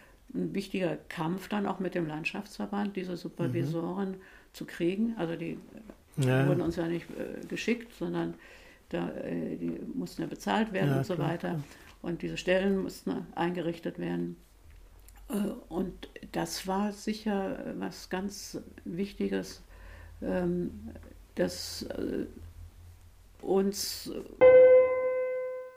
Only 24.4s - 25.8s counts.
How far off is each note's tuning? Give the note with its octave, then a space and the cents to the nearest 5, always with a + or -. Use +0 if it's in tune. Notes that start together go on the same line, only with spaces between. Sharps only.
C5 -45